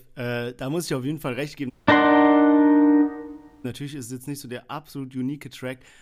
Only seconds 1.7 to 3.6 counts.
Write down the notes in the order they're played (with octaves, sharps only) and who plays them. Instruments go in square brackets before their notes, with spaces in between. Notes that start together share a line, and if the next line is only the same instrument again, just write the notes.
[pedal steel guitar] D4 D#4 A#4 F#5 C6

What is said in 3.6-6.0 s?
Natürlich ist es jetzt nicht so der absolut unique Track.